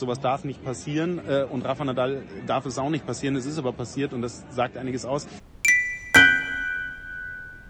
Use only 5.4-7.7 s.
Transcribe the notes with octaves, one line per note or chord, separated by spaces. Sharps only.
B6 D7
F#6 G6 B6 D7 G7